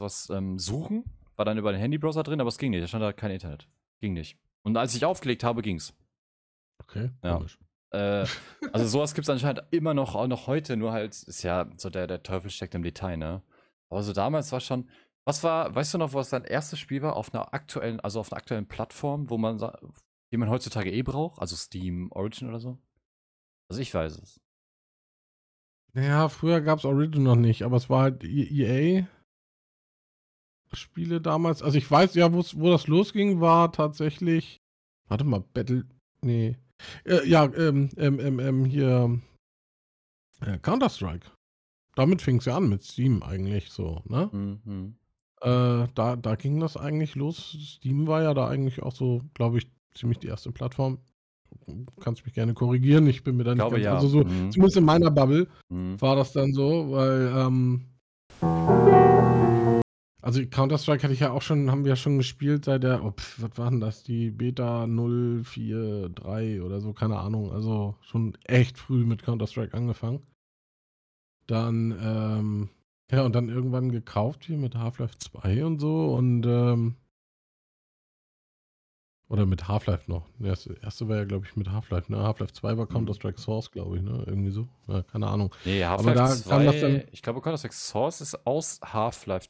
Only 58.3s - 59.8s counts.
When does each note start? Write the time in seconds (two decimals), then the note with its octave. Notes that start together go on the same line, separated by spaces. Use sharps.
58.42 E2
58.67 B2 G3 A#3
58.86 G4
58.92 E2 F#4
59.17 B2 G3 A#3
59.41 A#2
59.66 A#3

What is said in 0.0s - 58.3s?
was ähm, suchen. War dann über den Handybrowser drin, aber es ging nicht. Da stand da kein Internet. Ging nicht. Und als ich aufgelegt habe, ging's. okay, Ja. komisch. Äh, also sowas gibt's anscheinend immer noch, auch noch heute, nur halt, ist ja so der, der Teufel steckt im Detail, ne? Aber so damals war schon, was war, weißt du noch, was dein erstes Spiel war auf einer aktuellen, also auf einer aktuellen Plattform, wo man, die man heutzutage eh braucht, also Steam, Origin oder so? Also ich weiß es. Naja, früher gab es Origin noch nicht, aber es war halt EA. Spiele damals. Also ich weiß ja, wo das losging, war tatsächlich. Warte mal, Battle. Nee. Äh, ja, ähm, ähm, ähm, ähm, hier. Äh, Counter-Strike. Damit fing es ja an mit Steam eigentlich so, ne? Mhm. Äh, da, da ging das eigentlich los. Steam war ja da eigentlich auch so, glaube ich, ziemlich die erste Plattform. Kannst mich gerne korrigieren, ich bin mir da Ich nicht glaube ganz, ja. also so, Mhm. zumindest in meiner Bubble Mhm. war das dann so, weil, ähm,